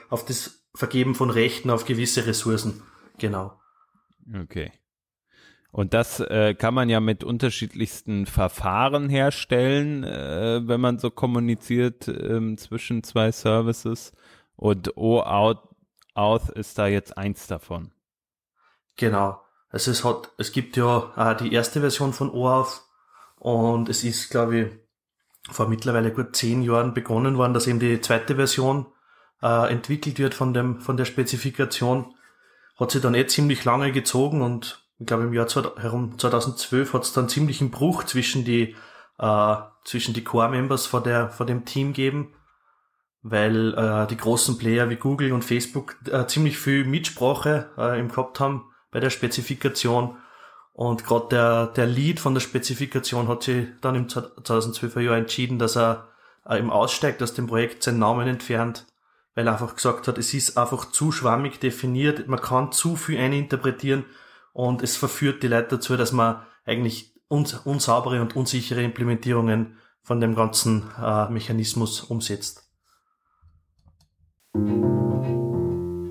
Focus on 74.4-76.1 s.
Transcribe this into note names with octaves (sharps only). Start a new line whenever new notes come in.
G#2
A#2
C3
A#2
C3
A#2
F2